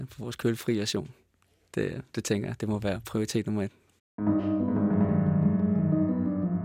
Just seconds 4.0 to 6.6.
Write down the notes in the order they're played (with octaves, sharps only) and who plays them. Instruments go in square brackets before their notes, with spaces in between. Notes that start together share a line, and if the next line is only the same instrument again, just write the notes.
[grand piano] G#2
[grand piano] G2 [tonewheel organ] D#4
[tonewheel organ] D#4
B3
[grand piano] G#2
[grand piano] G2 [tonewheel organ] G#3
[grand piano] F#2 [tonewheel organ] G#3
[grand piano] G2
[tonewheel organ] D#3
D#3
G#3
G#3
D#3
D#4
B3
D4
F3